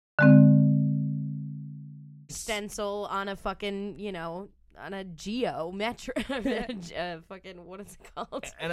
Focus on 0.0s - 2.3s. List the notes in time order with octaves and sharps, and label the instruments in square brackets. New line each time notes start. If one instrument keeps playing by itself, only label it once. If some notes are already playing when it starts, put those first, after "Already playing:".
[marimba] D3 G#3 C4